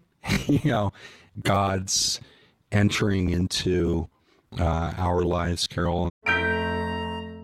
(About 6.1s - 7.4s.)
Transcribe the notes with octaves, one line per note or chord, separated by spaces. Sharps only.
F2 A3 A#5 G6 B6 D7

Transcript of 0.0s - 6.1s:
you know, God's entering into uh, our lives, Carol